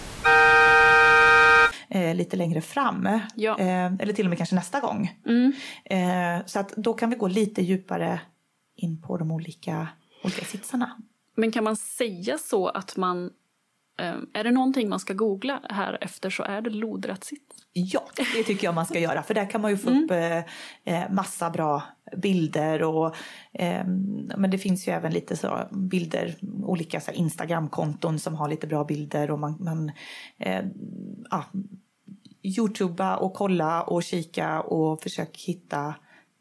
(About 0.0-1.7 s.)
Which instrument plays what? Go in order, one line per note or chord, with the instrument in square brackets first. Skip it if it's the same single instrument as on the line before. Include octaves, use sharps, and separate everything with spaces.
[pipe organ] A#4 G5 D#6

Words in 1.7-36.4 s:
eh, lite längre fram. Ja. Eh, eller till och med kanske nästa gång. Mm. Eh, så att då kan vi gå lite djupare in på de olika olika sitsarna. Men kan man säga så att man eh, är det någonting man ska googla här efter så är det lodrätt sitt? Ja, det tycker jag man ska göra för där kan man ju få mm. upp eh, eh, massa bra bilder och men det finns ju även lite så bilder, olika så Instagramkonton som har lite bra bilder och man, man ja, Youtuba och kolla och kika och försöka hitta